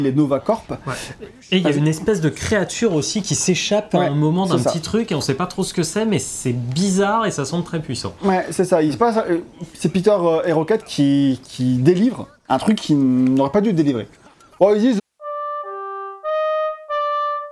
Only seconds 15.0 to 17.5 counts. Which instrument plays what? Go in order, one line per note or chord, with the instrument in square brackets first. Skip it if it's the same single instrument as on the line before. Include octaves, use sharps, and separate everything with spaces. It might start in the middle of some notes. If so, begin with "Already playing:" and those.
[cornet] D5
G4
D#5
D5